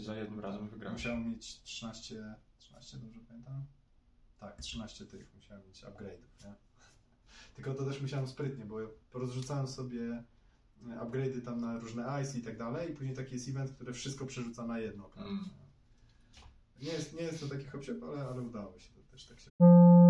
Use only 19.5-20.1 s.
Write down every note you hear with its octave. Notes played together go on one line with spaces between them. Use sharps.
F3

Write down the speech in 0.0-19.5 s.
Za jednym razem wygrałem. Musiałem mieć 13, 13 dobrze pamiętam? Tak, 13 tych musiałem mieć upgrade'ów, nie? Tylko to też musiałem sprytnie, bo ja porozrzucałem sobie e, upgrade'y tam na różne ice i tak dalej i później taki jest event, który wszystko przerzuca na jedno. Mm. Nie jest, nie jest to taki hopsiep, ale, ale udało się, to też tak się